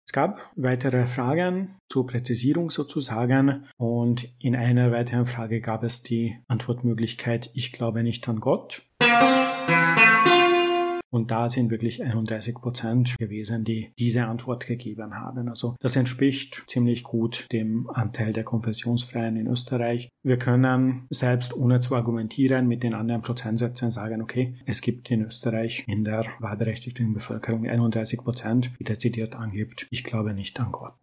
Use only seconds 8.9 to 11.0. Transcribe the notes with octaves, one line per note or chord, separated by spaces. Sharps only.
A#3
C4
E3
A3
F4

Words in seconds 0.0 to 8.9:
Es gab weitere Fragen zur Präzisierung sozusagen. Und in einer weiteren Frage gab es die Antwortmöglichkeit, ich glaube nicht an Gott.